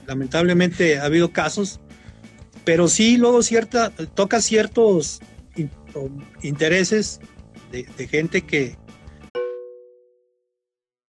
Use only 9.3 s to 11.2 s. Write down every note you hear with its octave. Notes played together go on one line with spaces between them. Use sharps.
F#4 B4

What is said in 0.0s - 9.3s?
lamentablemente ha habido casos, pero sí luego cierta, toca ciertos intereses de, de gente que,